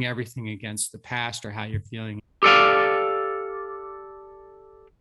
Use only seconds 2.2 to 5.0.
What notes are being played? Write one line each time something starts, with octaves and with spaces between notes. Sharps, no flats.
G4 A4 D5 F5